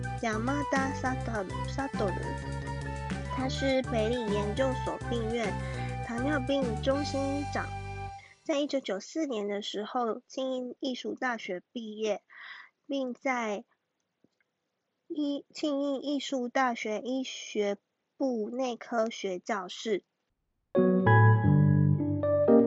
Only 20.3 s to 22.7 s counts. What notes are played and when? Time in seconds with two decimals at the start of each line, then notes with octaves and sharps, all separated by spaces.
20.75 F#3 B3 F#4 C#5
21.06 A2 A4 G#5 B5 G#6
21.44 G2 D3
21.99 D4 E4
22.23 D5
22.48 A#3 C#4 G4 A#4 D#5